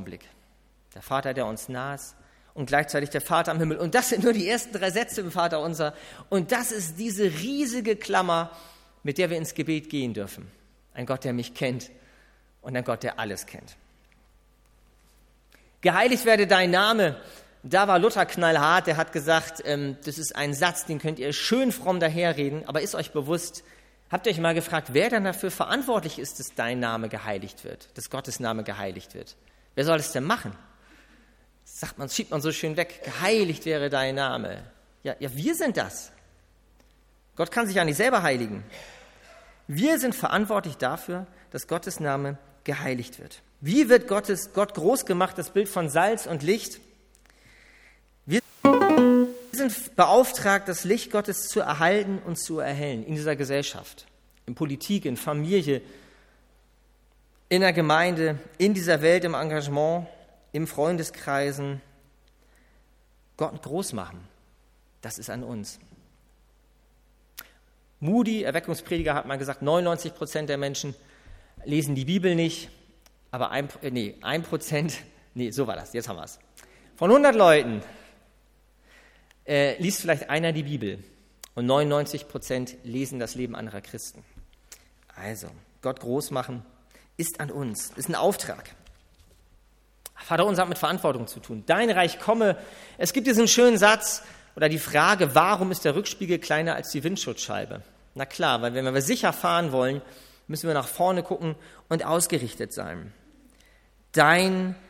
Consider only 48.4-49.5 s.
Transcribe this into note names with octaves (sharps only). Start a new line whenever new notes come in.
C#4
B4
G4
D#4
B3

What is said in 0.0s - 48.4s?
Blick. Der Vater, der uns nah ist und gleichzeitig der Vater am Himmel. Und das sind nur die ersten drei Sätze im Vater unser. Und das ist diese riesige Klammer, mit der wir ins Gebet gehen dürfen. Ein Gott, der mich kennt und ein Gott, der alles kennt. Geheiligt werde dein Name. Da war Luther knallhart, der hat gesagt, ähm, das ist ein Satz, den könnt ihr schön fromm daherreden, aber ist euch bewusst, habt ihr euch mal gefragt, wer dann dafür verantwortlich ist, dass dein Name geheiligt wird, dass Gottes Name geheiligt wird? Wer soll es denn machen? sagt man, schiebt man so schön weg, geheiligt wäre dein Name. Ja, ja, wir sind das. Gott kann sich ja nicht selber heiligen. Wir sind verantwortlich dafür, dass Gottes Name geheiligt wird. Wie wird Gottes, Gott groß gemacht, das Bild von Salz und Licht? Wir